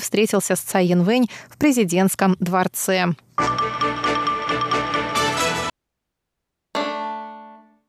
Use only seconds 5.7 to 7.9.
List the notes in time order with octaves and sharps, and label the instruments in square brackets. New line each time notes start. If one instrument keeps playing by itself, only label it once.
[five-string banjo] A3 D4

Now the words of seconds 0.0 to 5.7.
встретился с Цай Янвэнь в президентском дворце.